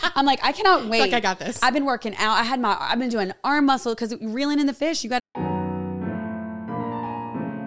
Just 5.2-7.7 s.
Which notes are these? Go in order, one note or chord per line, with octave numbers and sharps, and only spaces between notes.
F#2 D#3 F#3 B3 G#5 A#5
A2 F3 A3
A#2 F3 A#3 D4 B5
A#5
A5
G#5 A#5
C#3 F3 A3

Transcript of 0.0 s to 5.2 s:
I'm like, I cannot wait. Like, I got this. I've been working out. I had my, I've been doing arm muscle because reeling in the fish, you got